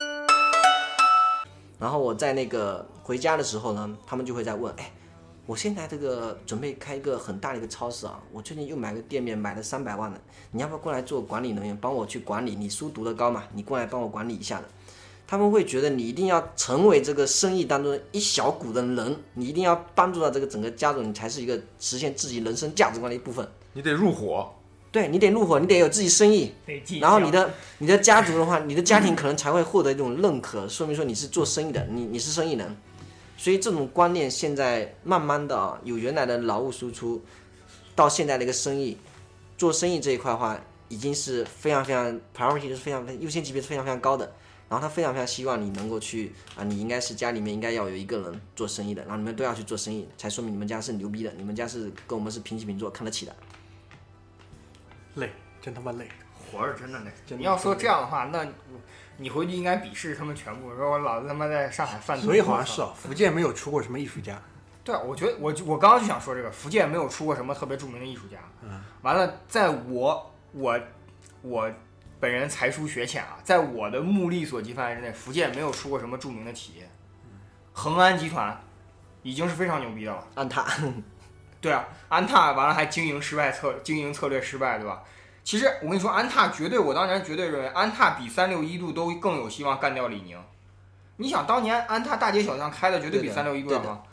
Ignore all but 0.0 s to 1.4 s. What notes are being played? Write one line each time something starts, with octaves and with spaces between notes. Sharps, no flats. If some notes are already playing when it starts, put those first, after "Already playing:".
Already playing: D4 F#6
E6
E5
F#5
E6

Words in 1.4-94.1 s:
然后我在那个回家的时候呢，他们就会在问，哎。我现在这个准备开一个很大的一个超市啊，我最近又买个店面，买了三百万的，你要不要过来做管理人员，帮我去管理？你书读得高嘛，你过来帮我管理一下的。他们会觉得你一定要成为这个生意当中一小股的人，你一定要帮助到这个整个家族，你才是一个实现自己人生价值观的一部分。你得入伙，对你得入伙，你得有自己生意，然后你的你的家族的话，你的家庭可能才会获得一种认可，说明说你是做生意的，你你是生意人。所以这种观念现在慢慢的啊，有原来的劳务输出，到现在的一个生意，做生意这一块的话，已经是非常非常 priority 是非常优先级别是非常非常高的。然后他非常非常希望你能够去啊，你应该是家里面应该要有一个人做生意的，然后你们都要去做生意，才说明你们家是牛逼的，你们家是跟我们是平起平坐，看得起的。累，真他妈累。活着真的累。真的你要说这样的话，那你回去应该鄙视他们全部，说我老子他妈在上海犯罪。所以好像是哦，福建没有出过什么艺术家。对，我觉得我我刚刚就想说这个，福建没有出过什么特别著名的艺术家。嗯，完了，在我我我本人才疏学浅啊，在我的目力所及范围之内，福建没有出过什么著名的企业。恒安集团已经是非常牛逼的了。安踏，对啊，安踏完了还经营失败策经营策略失败，对吧？其实我跟你说，安踏绝对，我当年绝对认为安踏比三六一度都更有希望干掉李宁。你想，当年安踏大街小巷开的绝对比三六一度要好。